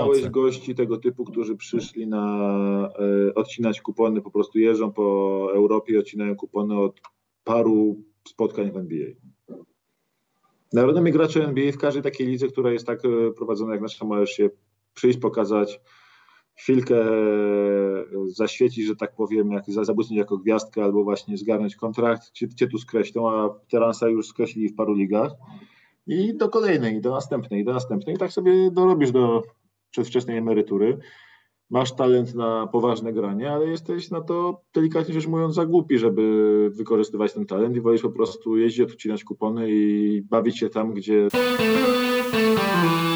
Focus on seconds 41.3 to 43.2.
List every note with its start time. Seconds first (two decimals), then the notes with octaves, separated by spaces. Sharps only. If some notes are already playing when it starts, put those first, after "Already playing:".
41.34 B3
41.59 A3
41.76 C4
41.84 B3
42.34 A3
42.57 G3
42.74 F3
42.82 E3